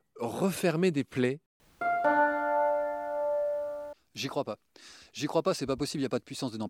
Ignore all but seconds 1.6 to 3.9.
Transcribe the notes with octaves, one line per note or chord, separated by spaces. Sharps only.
F5
D4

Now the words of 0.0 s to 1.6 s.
refermer des plaies.